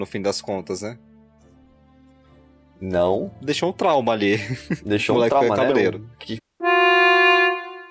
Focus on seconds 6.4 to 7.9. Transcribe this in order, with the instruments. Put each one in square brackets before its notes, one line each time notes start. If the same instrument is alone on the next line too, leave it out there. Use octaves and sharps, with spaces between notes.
[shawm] F4 [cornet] F#4